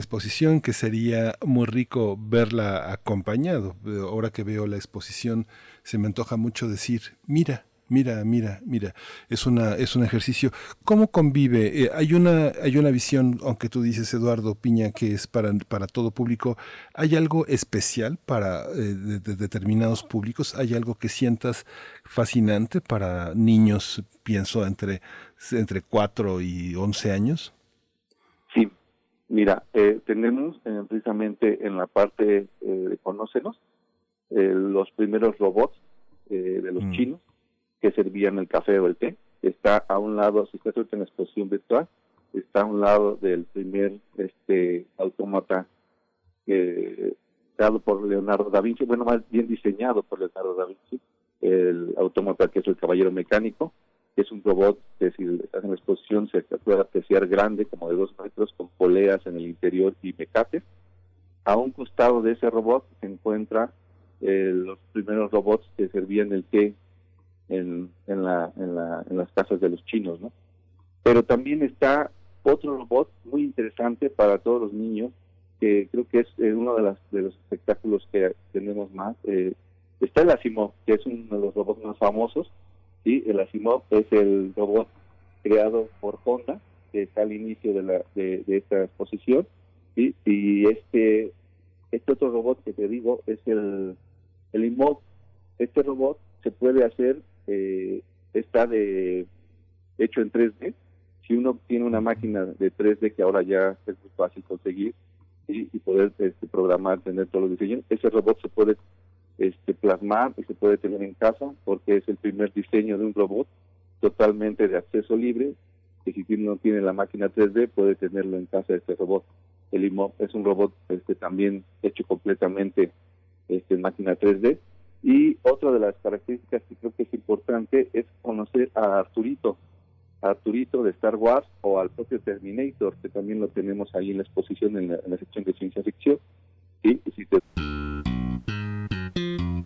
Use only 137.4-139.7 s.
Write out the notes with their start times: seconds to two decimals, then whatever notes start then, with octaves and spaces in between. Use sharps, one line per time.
137.57 D2
138.05 B1
138.48 G#2
138.91 F#2
139.16 F3
139.38 F2